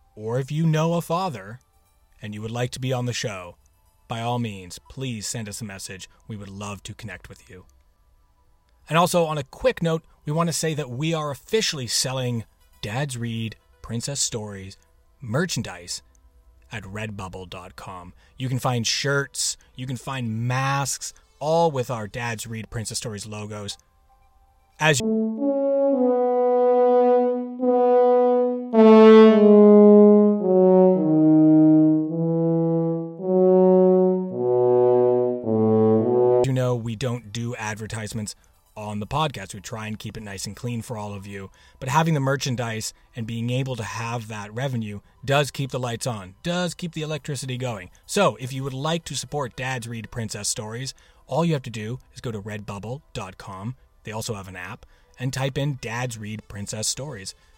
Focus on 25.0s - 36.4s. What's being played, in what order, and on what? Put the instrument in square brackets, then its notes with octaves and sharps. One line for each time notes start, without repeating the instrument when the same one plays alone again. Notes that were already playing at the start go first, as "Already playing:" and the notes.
Already playing: [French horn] A3
C#4
B3
B3
A3
G#3
F#3
D#3
E3
F#3
B2
A2
B2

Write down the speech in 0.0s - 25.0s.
or if you know a father, and you would like to be on the show, by all means, please send us a message. We would love to connect with you. And also, on a quick note, we want to say that we are officially selling Dad's Read Princess Stories merchandise at redbubble.com. You can find shirts, you can find masks, all with our Dad's Read Princess Stories logos. As